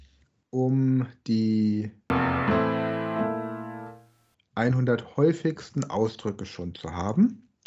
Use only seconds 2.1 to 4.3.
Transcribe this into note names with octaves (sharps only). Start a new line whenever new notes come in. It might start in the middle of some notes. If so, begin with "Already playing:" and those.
Already playing: F1 E2 C3 F3 A#3
A2 E3 A3 C4 E4
A#2 A3 E4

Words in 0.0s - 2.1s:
um die